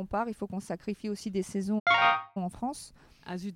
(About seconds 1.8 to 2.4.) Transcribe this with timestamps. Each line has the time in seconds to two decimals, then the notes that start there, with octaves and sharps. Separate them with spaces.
1.87 F5
1.91 C#6
1.94 A#5
1.98 G5
2.02 D#6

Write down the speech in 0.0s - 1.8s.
part, il faut qu'on sacrifie aussi des saisons